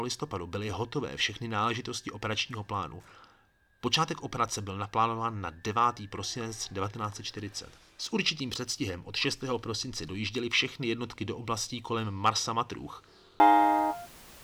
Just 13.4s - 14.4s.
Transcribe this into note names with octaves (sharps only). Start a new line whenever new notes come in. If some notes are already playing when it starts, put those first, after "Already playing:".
Already playing: D#4 G#4 C5 F5